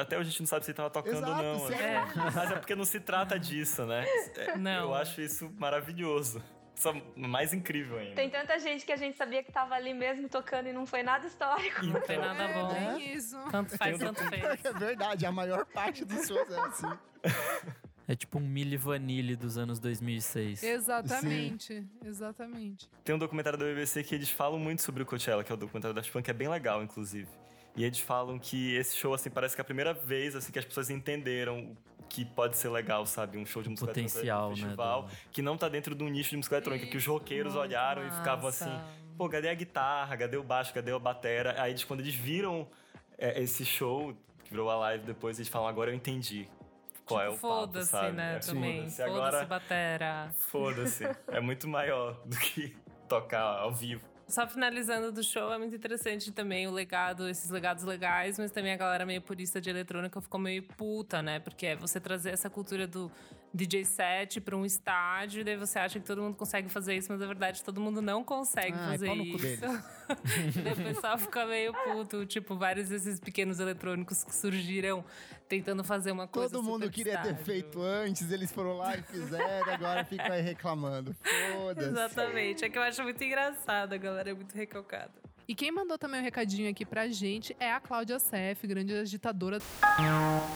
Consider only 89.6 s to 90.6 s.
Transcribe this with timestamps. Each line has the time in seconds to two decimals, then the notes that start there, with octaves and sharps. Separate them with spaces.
89.83 G#5 D#6 G#6
89.98 D#3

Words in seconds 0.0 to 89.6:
Até a gente não sabe se ele tava tocando Exato, ou não. assim. é- Mas é porque não se trata disso, né? Não. Eu acho isso maravilhoso. Só mais incrível ainda. Tem tanta gente que a gente sabia que tava ali mesmo tocando e não foi nada histórico. Não tem nada é, bom. bem isso. Tanto faz, tanto fez. É verdade, a maior parte dos shows é assim. É tipo um Milli Vanilli dos anos 2006. Exatamente, exatamente. Tem um documentário da BBC que eles falam muito sobre o Coachella, que é o documentário da Punk, que é bem legal, inclusive. E eles falam que esse show, assim, parece que é a primeira vez, assim, que as pessoas entenderam que pode ser legal, sabe? Um show de música potencial, eletrônica, um né, festival, do- que não tá dentro de um nicho de música eletrônica, que os roqueiros Muito olharam e ficavam assim, pô, cadê a guitarra? Cadê o baixo? Cadê a batera? Aí, eles, quando eles viram é, esse show, que virou a live depois, eles falam, agora eu entendi qual é o Tipo, papo, Foda-se, sabe? né? É, também. Foda-se, Foda-se, agora... batera. Foda-se. é muito maior do que tocar ao vivo. Só finalizando do show, é muito interessante também o legado, esses legados legais, mas também a galera meio purista de eletrônica ficou meio puta, né? Porque é você trazer essa cultura do DJ set pra um estádio, e daí você acha que todo mundo consegue fazer isso, mas na verdade todo mundo não consegue Ai, fazer cu isso. o pessoal fica meio puto, tipo, vários desses pequenos eletrônicos que surgiram tentando fazer uma coisa Todo mundo queria ter estádio. feito antes, eles foram lá e fizeram, agora ficam aí reclamando. Foda-se. Exatamente. É que eu acho muito engraçado, a galera é muito recalcada. E quem mandou também um recadinho aqui pra gente é a Cláudia Sef, grande agitadora